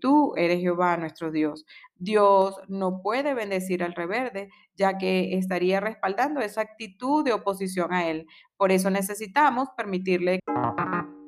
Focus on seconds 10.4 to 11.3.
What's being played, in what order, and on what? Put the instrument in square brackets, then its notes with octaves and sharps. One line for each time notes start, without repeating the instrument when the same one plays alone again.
[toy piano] D4 F#4 A#4 D5
[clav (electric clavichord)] B2
A#2
D3 F3
F#3
F3 G#3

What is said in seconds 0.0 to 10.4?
tú eres Jehová nuestro Dios. Dios no puede bendecir al rebelde, ya que estaría respaldando esa actitud de oposición a Él. Por eso necesitamos permitirle